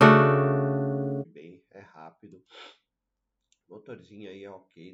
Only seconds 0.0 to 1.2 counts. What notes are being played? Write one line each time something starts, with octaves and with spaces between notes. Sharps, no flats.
C#3 A3 D4 F#4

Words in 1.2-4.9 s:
bem, é rápido. Motorzinho aí é ok,